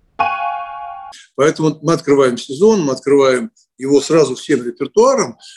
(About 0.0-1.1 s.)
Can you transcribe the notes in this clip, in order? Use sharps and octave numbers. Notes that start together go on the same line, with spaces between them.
F5 G5 G#5 C#6 F#6 D#7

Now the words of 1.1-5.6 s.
Поэтому мы открываем сезон, мы открываем его сразу всем репертуаром